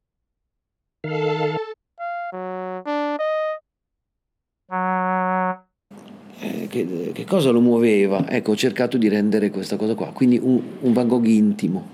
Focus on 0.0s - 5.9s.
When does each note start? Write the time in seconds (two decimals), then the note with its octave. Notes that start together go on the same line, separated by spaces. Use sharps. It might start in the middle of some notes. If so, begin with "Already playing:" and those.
1.04 D#3 A4 F5 A5
2.00 F5
2.33 F#3
2.86 D4
3.19 D#5
4.71 F#3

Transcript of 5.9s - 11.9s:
Eh, che, che cosa lo muoveva? Ecco, ho cercato di rendere questa cosa qua. Quindi un, un Van Gogh intimo.